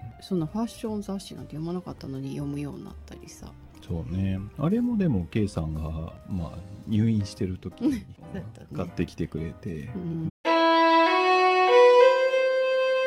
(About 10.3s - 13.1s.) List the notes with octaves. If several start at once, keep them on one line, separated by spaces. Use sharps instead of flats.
E4
F#4
B4
C5
C5